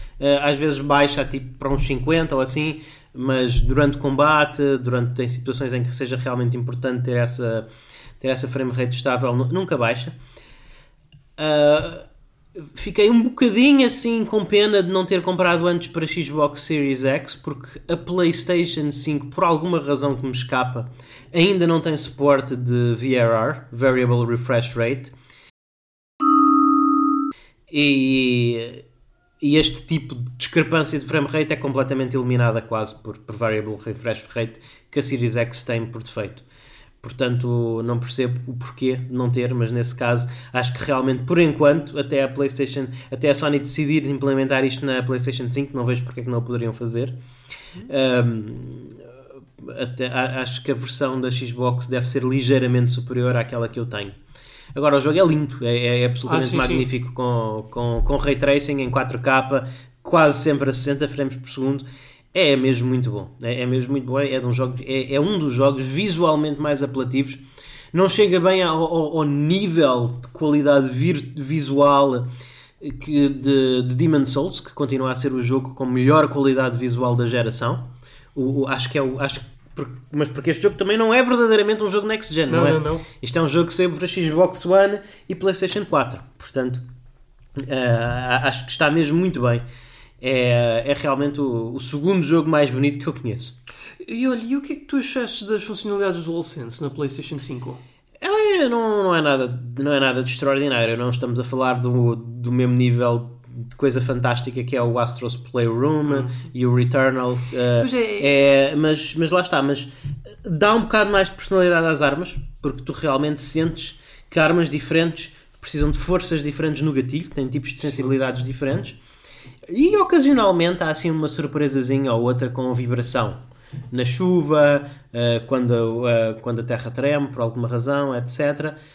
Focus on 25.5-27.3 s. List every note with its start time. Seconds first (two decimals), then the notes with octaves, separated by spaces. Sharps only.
26.20 C#4 D#4 D#6 E6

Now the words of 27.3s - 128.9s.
e, e este tipo de discrepância de frame rate é completamente eliminada quase por, por Variable Refresh Rate que a Series X tem por defeito. Portanto, não percebo o porquê de não ter, mas nesse caso acho que realmente, por enquanto, até a PlayStation, até a Sony decidir implementar isto na PlayStation 5, não vejo porque é que não o poderiam fazer. Um, até, acho que a versão da Xbox deve ser ligeiramente superior àquela que eu tenho. Agora, o jogo é lindo, é, é absolutamente Ah, sim, sim. magnífico com, com, com ray tracing em 4K, quase sempre a 60 frames por segundo. É mesmo muito bom. É, é mesmo muito bom. É, de um jogo, é, é um dos jogos visualmente mais apelativos. Não chega bem ao, ao- ao nível de qualidade vir- visual que de, de Demon's Souls, que continua a ser o jogo com melhor qualidade visual da geração. O, o- acho que é o. Acho, mas porque este jogo também não é verdadeiramente um jogo next gen, não, Não, é? não, não. Isto é um jogo que saiu para Xbox One e PlayStation 4. Portanto, ah, acho que está mesmo muito bem. É, é realmente o, o segundo jogo mais bonito que eu conheço. E olha, e o que é que tu achaste das funcionalidades do DualSense na PlayStation 5? É, não, não, é nada, não é nada de extraordinário. Não estamos a falar do, do mesmo nível de coisa fantástica que é o Astro's Playroom e o Returnal. Pois é. é, mas, mas lá está. Mas dá um bocado mais de personalidade às armas, porque tu realmente sentes que armas diferentes precisam de forças diferentes no gatilho, têm tipos de sensibilidades diferentes. E ocasionalmente há assim uma surpresazinha ou outra com vibração. Na chuva, eh, quando, eh, quando a terra treme por alguma razão, etc.